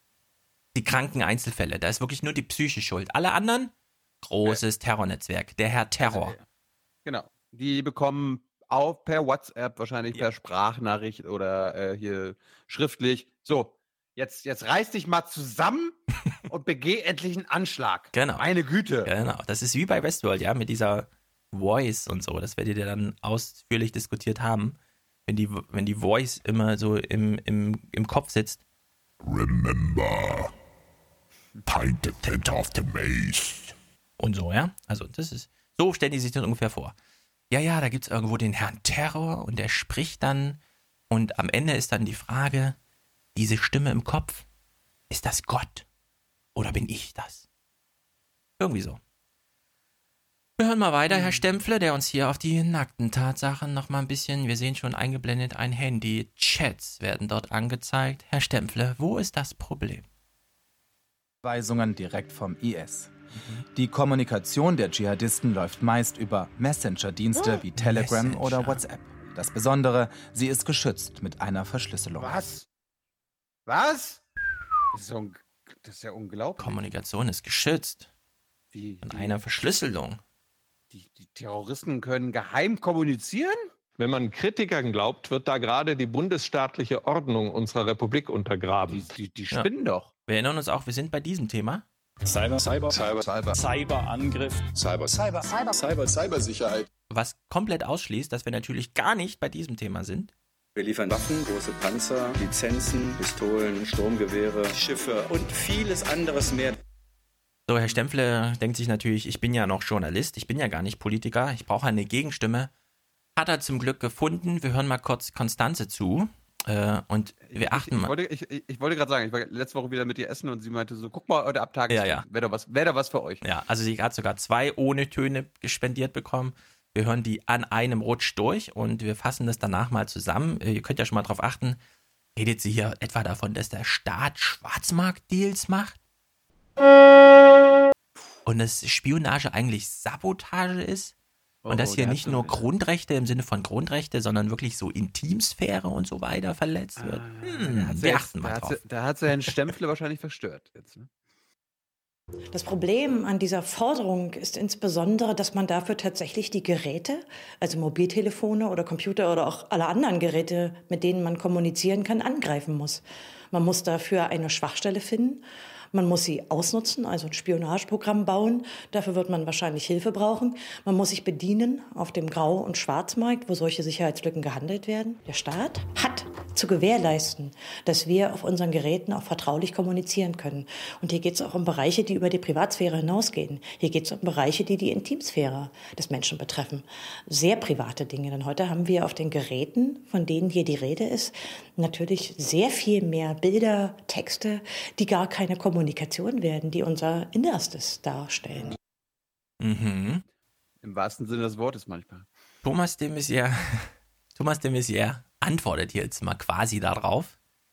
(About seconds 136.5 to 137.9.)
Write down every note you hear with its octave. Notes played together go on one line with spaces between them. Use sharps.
C#4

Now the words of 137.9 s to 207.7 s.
Und dass Spionage eigentlich Sabotage ist? Und Oh, dass hier der hat nicht nur Grundrechte im Sinne von Grundrechte, sondern wirklich so Intimsphäre und so weiter verletzt wird? Hm, Da hat sie wir jetzt- achten da mal hat drauf. sie- Da hat sie Herrn Stempfle wahrscheinlich verstört. Jetzt, ne? Das Problem an dieser Forderung ist insbesondere, dass man dafür tatsächlich die Geräte, also Mobiltelefone oder Computer oder auch alle anderen Geräte, mit denen man kommunizieren kann, angreifen muss. Man muss dafür eine Schwachstelle finden. Man muss sie ausnutzen, also ein Spionageprogramm bauen. Dafür wird man wahrscheinlich Hilfe brauchen. Man muss sich bedienen auf dem Grau- und Schwarzmarkt, wo solche Sicherheitslücken gehandelt werden. Der Staat hat zu gewährleisten, dass wir auf unseren Geräten auch vertraulich kommunizieren können. Und hier geht es auch um Bereiche, die über die Privatsphäre hinausgehen. Hier geht es um Bereiche, die die Intimsphäre des Menschen betreffen. Sehr private Dinge. Denn heute haben wir auf den Geräten, von denen hier die Rede ist, natürlich sehr viel mehr Bilder, Texte, die gar keine Kommunikation werden, die unser Innerstes darstellen. Mhm. Im wahrsten Sinne des Wortes manchmal. Thomas de Maizière, Thomas de Maizière antwortet hier jetzt mal quasi darauf.